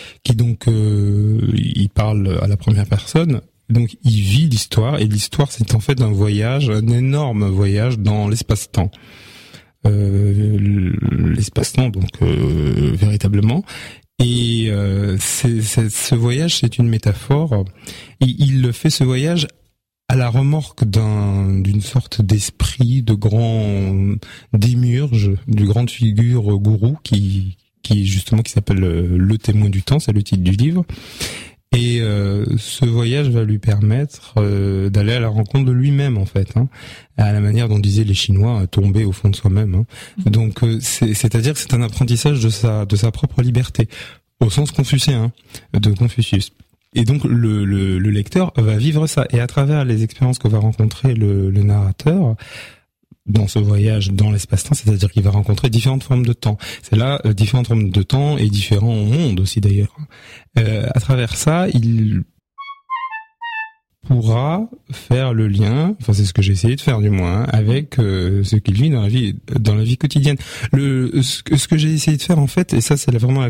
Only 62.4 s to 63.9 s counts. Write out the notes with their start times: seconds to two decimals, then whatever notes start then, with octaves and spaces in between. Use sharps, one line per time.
62.58 C#6
62.90 C6
62.96 A#5
63.01 C6
63.10 A5
63.41 A#5
63.52 A5